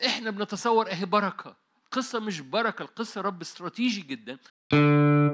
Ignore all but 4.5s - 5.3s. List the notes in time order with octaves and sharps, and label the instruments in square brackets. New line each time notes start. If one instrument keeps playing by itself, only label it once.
[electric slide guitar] D3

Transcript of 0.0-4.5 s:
إحنا بنتصور أهي بركة. القصة مش بركة القصة رب استراتيجي جدا